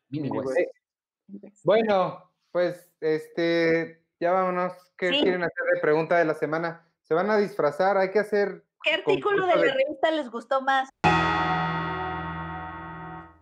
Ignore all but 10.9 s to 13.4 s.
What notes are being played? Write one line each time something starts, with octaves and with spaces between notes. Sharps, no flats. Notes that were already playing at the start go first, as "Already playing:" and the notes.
B1 E2 F#4 G#5 D#7 E7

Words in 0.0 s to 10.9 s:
Mini Mini West. West. Bueno, pues este, ya vámonos. ¿Qué Sí. quieren hacer de pregunta de la semana? ¿Se van a disfrazar? Hay que hacer. ¿Qué artículo de la de- revista les gustó más?